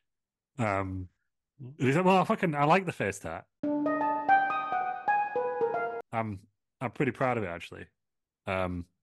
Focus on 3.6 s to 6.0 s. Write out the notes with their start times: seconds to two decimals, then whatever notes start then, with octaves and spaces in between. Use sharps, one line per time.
3.63 D4
3.86 D#5
4.01 A5
4.29 G5
4.50 D#6
4.72 F#5
5.08 G#5
5.36 B4
5.61 A#4
5.74 F5